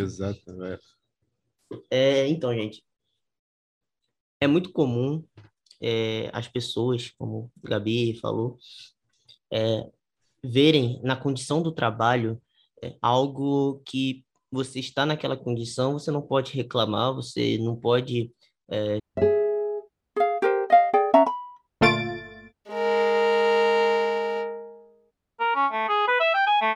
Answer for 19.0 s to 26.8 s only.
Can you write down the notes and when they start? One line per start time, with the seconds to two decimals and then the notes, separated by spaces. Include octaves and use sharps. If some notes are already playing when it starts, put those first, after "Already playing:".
19.17 G#4 E5
20.16 G#4 F5
20.42 G4 A#4 C5
20.70 D#5 F5
20.94 G#4 D5 G5
21.14 C#4 E5 F#5 A#5
21.26 B5
21.81 G1 A#2 A3 F4 A6 D7
22.71 G#3 A#4
25.40 A#4
25.55 C#4
25.72 A3
25.89 G#4
26.07 B4
26.20 E5
26.34 G5
26.47 G#5
26.61 A3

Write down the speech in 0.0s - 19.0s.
Exato, é. É, então, gente, é muito comum é, as pessoas, como o Gabi falou, é, verem na condição do trabalho é, algo que você está naquela condição, você não pode reclamar, você não pode é,